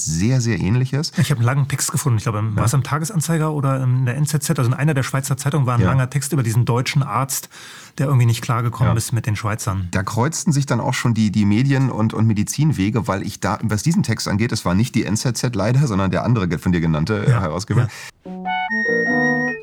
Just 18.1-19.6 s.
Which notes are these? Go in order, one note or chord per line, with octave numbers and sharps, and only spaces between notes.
F#3
F#5 A5
A3 A#6
A#1 A#4 B4
D#2 B3 F5
A4 D#7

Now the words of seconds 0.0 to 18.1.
sehr, sehr ähnlich ist. Ich habe einen langen Text gefunden, ich glaube, ja. war es im Tagesanzeiger oder in der NZZ, also in einer der Schweizer Zeitungen war ein ja. langer Text über diesen deutschen Arzt, der irgendwie nicht klargekommen ja. ist mit den Schweizern. Da kreuzten sich dann auch schon die, die Medien- und, und Medizinwege, weil ich da, was diesen Text angeht, es war nicht die NZZ leider, sondern der andere von dir genannte ja. Herausgeber.